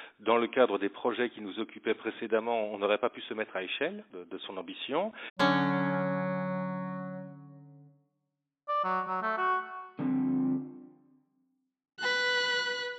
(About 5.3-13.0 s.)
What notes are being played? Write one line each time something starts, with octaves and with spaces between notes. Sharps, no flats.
D3 F#3 C#4
D5
F#3
F#3
A3
F#4
D3 F3 G3 A#3 C4
B4 F#6